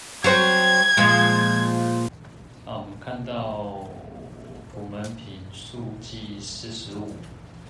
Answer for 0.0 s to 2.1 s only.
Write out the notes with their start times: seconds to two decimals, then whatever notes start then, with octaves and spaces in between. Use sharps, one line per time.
0.24 F#3 C4 G#6
0.97 A#2 F3 G#3